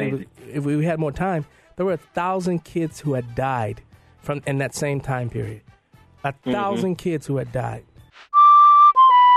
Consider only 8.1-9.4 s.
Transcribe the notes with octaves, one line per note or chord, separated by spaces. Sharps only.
D6
C6
B5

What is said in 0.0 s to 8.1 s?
they was- If we had more time, there were a thousand kids who had died from in that same time period. A mm-hmm. 1000 kids who had died.